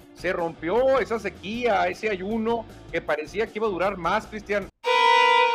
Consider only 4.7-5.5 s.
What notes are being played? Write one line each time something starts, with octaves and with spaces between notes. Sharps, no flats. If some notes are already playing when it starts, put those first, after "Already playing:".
A#4 B4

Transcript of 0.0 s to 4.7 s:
se rompió esa sequía, ese ayuno que parecía que iba a durar más, Cristian.